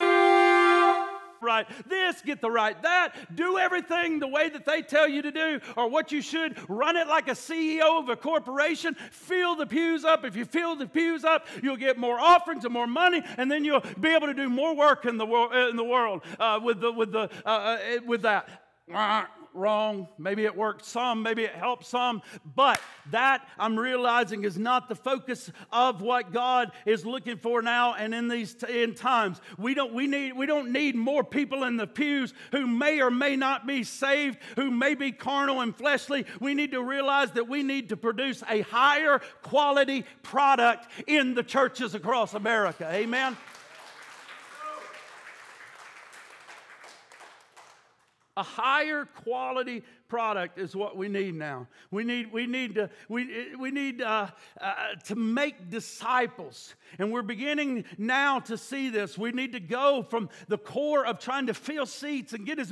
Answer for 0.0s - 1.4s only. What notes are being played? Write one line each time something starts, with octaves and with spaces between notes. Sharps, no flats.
F4 G4